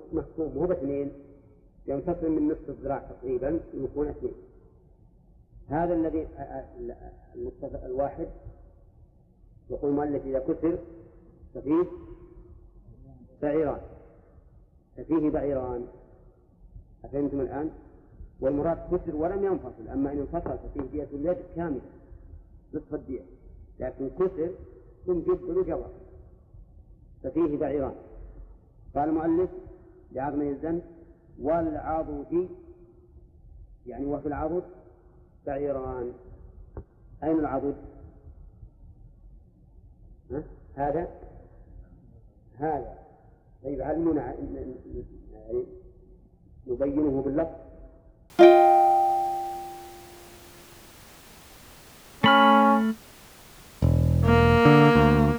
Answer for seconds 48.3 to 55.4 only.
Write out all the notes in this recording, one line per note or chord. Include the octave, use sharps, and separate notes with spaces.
F4 D#5 G5
A3 C#4 B5 F6
E1
A#3
D3
D2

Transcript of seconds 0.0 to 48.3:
مكتوب. مو باثنين. ينفصل من نصف الذراع تقريبا ويكون اثنين. هذا الذي الواحد. يقول المؤلف إذا كسر ففيه بعيران. ففيه بعيران. أفهمتم الآن؟ والمراد كسر ولم ينفصل أما إن انفصل ففيه دية اليد كاملة نصف الدية لكن كسر ثم جد وجبر ففيه بعيران. قال المؤلف لعظم الذنب والعضد يعني وفي العضد بعيران. أين العضد؟ ها؟ هذا؟ هذا. طيب يعني نبينه باللفظ؟